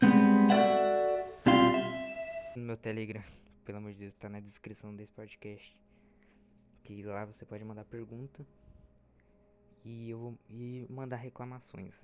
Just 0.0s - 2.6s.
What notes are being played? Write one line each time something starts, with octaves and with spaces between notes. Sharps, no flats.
G3 G#3 B3 C4
F#4 A4 A#4 D5 E5 F#5
B1 G3 C4 F4 F5 C6
E5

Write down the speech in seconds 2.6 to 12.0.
no meu Telegram pelo amor de Deus, tá na descrição desse podcast. Que lá você pode mandar pergunta e eu vou e mandar reclamações,